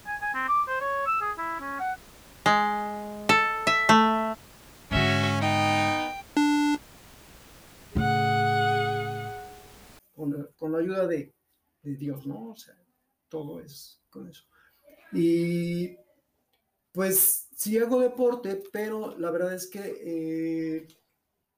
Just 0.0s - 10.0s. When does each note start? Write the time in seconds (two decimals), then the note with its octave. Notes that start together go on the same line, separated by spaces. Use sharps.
0.07 G#5
0.22 G#5
0.35 C4
0.48 D6
0.68 C5
0.81 C#5
1.06 E6
1.21 G#4
1.38 E4
1.60 C#4
1.80 F#5
2.46 G#3
3.29 A4
3.67 E5
3.89 A3
4.91 G#2 D3 C#4 F#4 E5
5.41 B3 D#4 G5
6.37 D4
7.95 A2 C#3 G#4 F#5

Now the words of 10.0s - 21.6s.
con, con la ayuda de, de, Dios, ¿no? O sea, todo es con eso. Y pues sí hago deporte, pero la verdad es que eh,